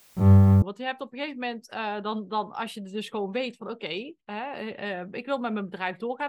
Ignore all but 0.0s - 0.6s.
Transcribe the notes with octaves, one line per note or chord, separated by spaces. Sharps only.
G2